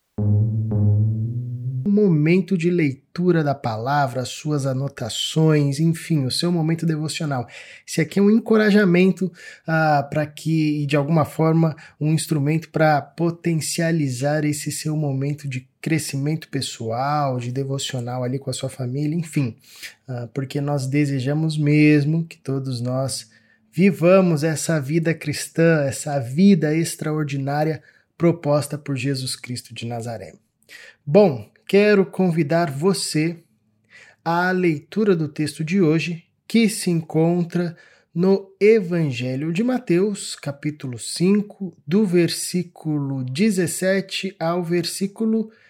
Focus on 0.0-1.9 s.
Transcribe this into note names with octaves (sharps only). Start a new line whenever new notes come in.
G#2
A#2
A2
G#2
A2
B2
C3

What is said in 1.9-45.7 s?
momento de leitura da palavra, as suas anotações, enfim, o seu momento devocional. Esse aqui é um encorajamento ah, para que, de alguma forma, um instrumento para potencializar esse seu momento de crescimento pessoal, de devocional ali com a sua família, enfim, ah, porque nós desejamos mesmo que todos nós Vivamos essa vida cristã, essa vida extraordinária proposta por Jesus Cristo de Nazaré. Bom, quero convidar você à leitura do texto de hoje, que se encontra no Evangelho de Mateus, capítulo 5, do versículo 17 ao versículo